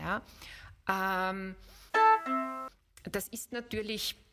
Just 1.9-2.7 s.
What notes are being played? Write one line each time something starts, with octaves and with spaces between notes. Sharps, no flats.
E4 A4 A5
C4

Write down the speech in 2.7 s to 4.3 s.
das ist natürlich